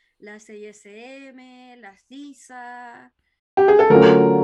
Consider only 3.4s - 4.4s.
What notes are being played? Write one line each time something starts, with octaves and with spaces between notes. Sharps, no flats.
G4
G#4
A4
D3 F#3 A3 C#4 F4 A#4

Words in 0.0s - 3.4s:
la CISM, la CISA,